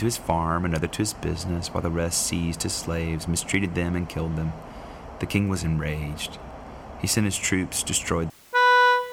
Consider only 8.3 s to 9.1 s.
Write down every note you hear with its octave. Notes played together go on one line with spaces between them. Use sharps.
B4